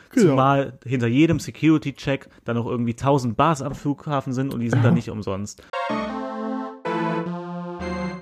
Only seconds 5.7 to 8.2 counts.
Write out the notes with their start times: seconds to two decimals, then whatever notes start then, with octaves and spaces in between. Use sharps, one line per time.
5.73 C5 C#5 F5 A#5
5.89 C2 A3 D4 D#5 C#6
6.07 A3 C4
6.85 E3 F3 A3 E4 A4 B4
7.26 F3
7.79 D#2 F3 F#3 C5 C7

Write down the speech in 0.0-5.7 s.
Genau. Zumal hinter jedem Security-Check dann noch irgendwie 1000 Bars am Flughafen sind und die sind dann nicht umsonst.